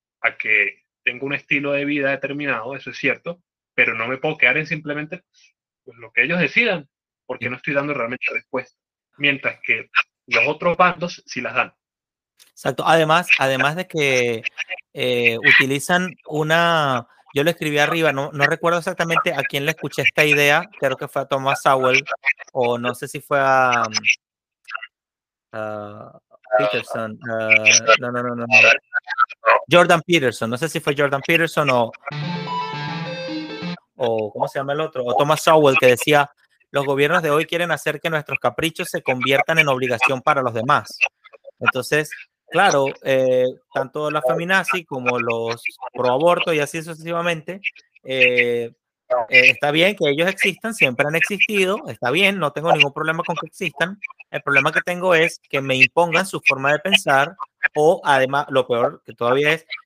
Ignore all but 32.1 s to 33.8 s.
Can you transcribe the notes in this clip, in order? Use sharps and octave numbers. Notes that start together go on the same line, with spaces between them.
D3
F3
A4
B5
A4
D3
E3
C5
D#4
A4
F3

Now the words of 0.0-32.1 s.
a que tenga un estilo de vida determinado, eso es cierto, pero no me puedo quedar en simplemente pues, lo que ellos decidan, porque no estoy dando realmente respuesta. Mientras que los otros bandos sí las dan. Exacto. Además, además de que eh, utilizan una, yo lo escribí arriba, no, no recuerdo exactamente a quién le escuché esta idea, creo que fue a Thomas Sowell, o no sé si fue a, Peterson, no, no, no, no, Jordan Peterson, no sé si fue Jordan Peterson o,